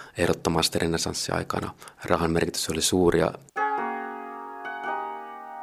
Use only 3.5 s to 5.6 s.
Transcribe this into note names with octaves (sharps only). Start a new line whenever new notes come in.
C#4 G#4 F#5 G5
A#3 F#4
F#5
D#4 G4 F#5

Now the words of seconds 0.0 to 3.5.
ehdottomasti renessanssiaikana. Rahan merkitys oli suuri ja